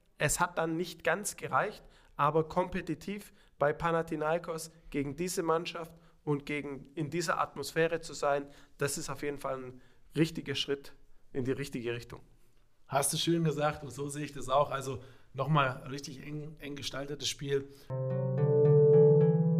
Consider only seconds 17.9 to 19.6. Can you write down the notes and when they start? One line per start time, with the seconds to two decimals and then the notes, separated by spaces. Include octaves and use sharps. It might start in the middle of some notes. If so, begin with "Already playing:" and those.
Already playing: C3
18.10 F#3
18.37 D3
18.65 D3
18.93 E3
19.20 E3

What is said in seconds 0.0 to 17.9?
Es hat dann nicht ganz gereicht, aber kompetitiv bei Panathinaikos gegen diese Mannschaft und gegen in dieser Atmosphäre zu sein, das ist auf jeden Fall ein richtiger Schritt in die richtige Richtung. Hast du schön gesagt und so sehe ich das auch. Also nochmal richtig eng, eng gestaltetes Spiel.